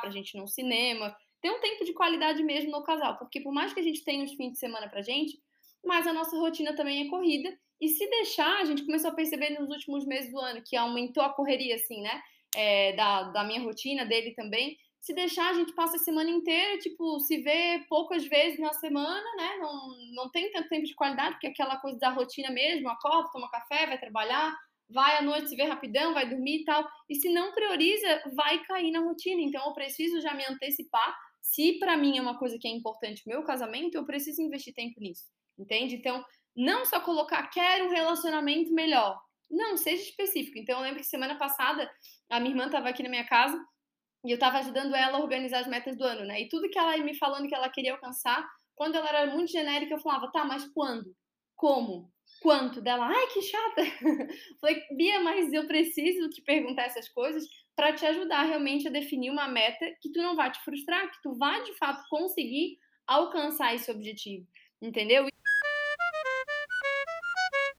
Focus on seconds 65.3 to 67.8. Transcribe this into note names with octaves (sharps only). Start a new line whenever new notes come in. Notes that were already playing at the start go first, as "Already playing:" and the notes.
G#6
D5
F5
D#5
C5
D5
F#6
C#5
E5
F6
F#5
C#5